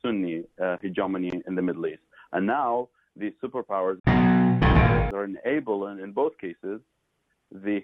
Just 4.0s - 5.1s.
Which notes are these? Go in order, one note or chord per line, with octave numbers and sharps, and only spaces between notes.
B2 F#3
B1 G2 D#3
G#1 A#2